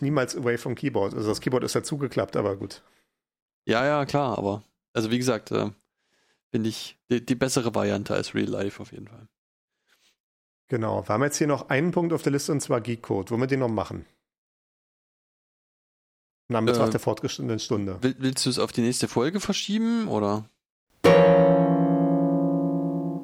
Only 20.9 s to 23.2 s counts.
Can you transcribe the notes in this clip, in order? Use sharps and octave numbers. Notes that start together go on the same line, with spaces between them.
E3 F3 C#4 A#4 C#5